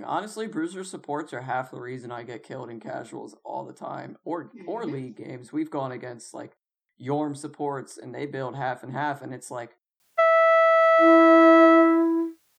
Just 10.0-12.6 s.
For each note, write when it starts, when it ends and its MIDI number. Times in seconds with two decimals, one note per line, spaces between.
10.18 12.11 76
10.99 12.21 64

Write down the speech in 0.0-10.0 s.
Honestly, bruiser supports are half the reason I get killed in casuals all the time, or or league games. We've gone against like Yorm supports, and they build half and half, and it's like,